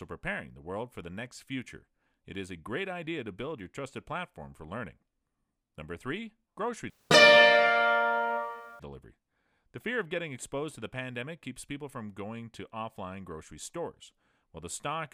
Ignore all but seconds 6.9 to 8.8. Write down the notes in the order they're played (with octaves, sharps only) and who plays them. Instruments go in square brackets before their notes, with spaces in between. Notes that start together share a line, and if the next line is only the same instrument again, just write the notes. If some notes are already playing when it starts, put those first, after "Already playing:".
[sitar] A#3 D5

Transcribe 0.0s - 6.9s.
preparing the world for the next future. It is a great idea to build your trusted platform for learning. Number 3, grocery